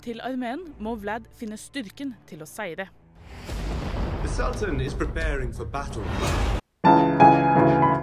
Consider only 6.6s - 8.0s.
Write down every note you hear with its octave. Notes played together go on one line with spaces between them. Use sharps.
C#2 C#3 E3 A5
C#2 C#3 E3 G#5
D2 C#3 E3
B5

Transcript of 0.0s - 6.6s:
til armeen, må Vlad finne styrken til å seire. The Sultan is preparing for battle